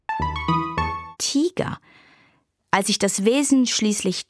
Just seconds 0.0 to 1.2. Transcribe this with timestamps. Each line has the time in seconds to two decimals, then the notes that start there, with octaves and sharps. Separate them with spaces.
0.09 A5
0.20 D#2 B5
0.36 C#6
0.48 E3 B5 D#6
0.77 E2 A5 C#6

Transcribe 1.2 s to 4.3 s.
Tiger. Als ich das Wesen schließlich